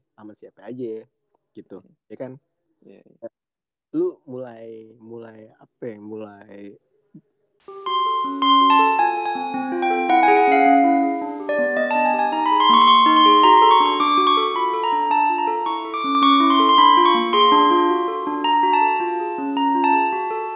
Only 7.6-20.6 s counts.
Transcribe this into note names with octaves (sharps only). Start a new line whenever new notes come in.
G4
F#4 C6
A4
C#4
C#4 C6
F#4
A5
A4
F4 G#5
A4
G#5
C4
C4
F4
G5
A4
E4 F#5
G#5
G#4
F#5
C#4 F5
C#4
E4
G#4
D4
G4
D5
B3
B3 D#5
D4 A5
G#5
G4
G#5
D#4 A#5
B5
G#4
C6
A#3 C#6
C6
A#3 C#6
D#4
C6
G#4
F#4 A#5
A4 C6
C#6
D4
C#6
D4 D6
F#4
C#6
A4
F4 B5
A4
A#5
D4
D4 A5
F4
A#5
A4
E4 C#6
A4
D6
C#4
D6
C#4 C#6
E4
C6
A4
C6
D4 B5
F4
C#6
A#3
G#4 C6
D4
F4
F#4
A4
D4
D4 A#5
F#4
A5
A4
F4
G#4
C#4
C#4 A#5
F4
A5
G#4
F#4
A4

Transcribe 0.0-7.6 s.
Sama siapa aja? Gitu. Ya kan? Yeah. Iya. lu mulai mulai apa ya? Mulai